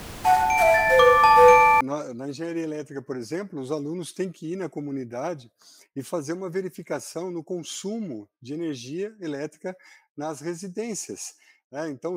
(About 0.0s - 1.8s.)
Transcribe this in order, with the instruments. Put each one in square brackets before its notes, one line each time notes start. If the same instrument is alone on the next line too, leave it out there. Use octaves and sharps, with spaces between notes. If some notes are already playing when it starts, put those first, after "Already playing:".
[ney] F#5 [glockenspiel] A5
[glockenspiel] D7
[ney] F#5
E5
[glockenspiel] A6
[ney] C5
[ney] B4 [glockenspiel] D6
[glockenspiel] A5
[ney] B4
[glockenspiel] D7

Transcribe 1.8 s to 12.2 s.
na, na, engenharia elétrica, por exemplo, os alunos têm que ir na comunidade e fazer uma verificação no consumo de energia elétrica nas residências. Né? Então,